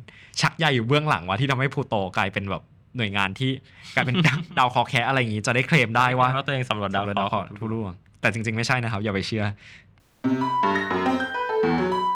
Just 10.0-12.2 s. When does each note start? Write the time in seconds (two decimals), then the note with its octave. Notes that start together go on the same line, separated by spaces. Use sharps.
10.24 C3
10.41 B5
10.63 G2
10.75 A#6
10.90 F#2
11.06 C4
11.20 G6
11.34 B4
11.49 A4
11.63 E2
11.78 F#3
11.92 B5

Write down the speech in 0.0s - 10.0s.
ชักใหญ่อยู่เบื้องหลังว่าที่ทำให้พลูโตกลายเป็นแบบหน่วยงานที่กลายเป็นดาวเคอแคอะไรอย่างนี้จะได้เคลมได้ว่าว่าตัวเองสำรวจดาวดาวเคราะห์ทุกดวง แต่จริง ๆ ไม่ใช่นะครับ อย่าไปเชื่อ